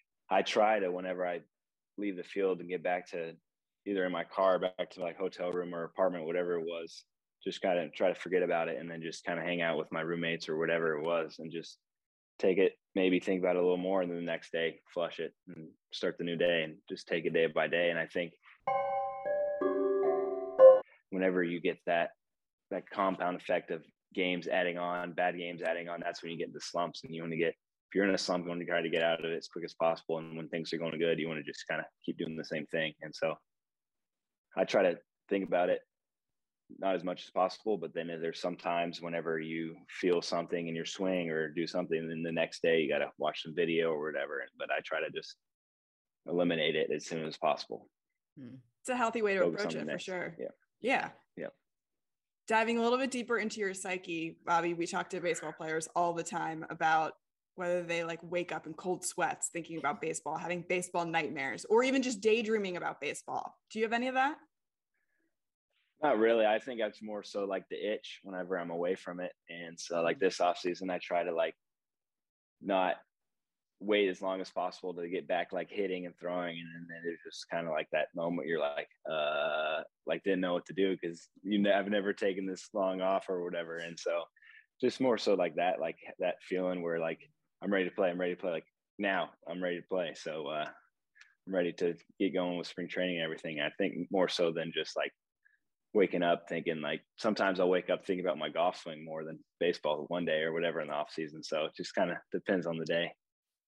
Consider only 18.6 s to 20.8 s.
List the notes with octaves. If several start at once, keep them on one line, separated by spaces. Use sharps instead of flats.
C#5 G5 C6
D5
C#4 F#4 G4 D5 D6
F#4 E5 F#5
C5 D#5 F#5 C6